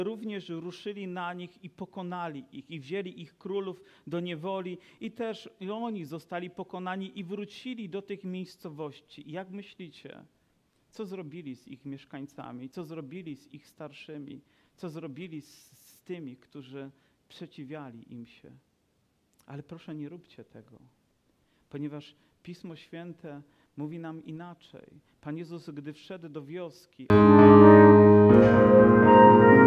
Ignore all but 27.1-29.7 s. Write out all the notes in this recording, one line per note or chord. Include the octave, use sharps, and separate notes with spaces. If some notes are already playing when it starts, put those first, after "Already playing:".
Already playing: G#2
D4
G#2
D#4
D#4
A#2 C5
G#2
C5
A#2
G#2 A#5
A#2
A#4
C3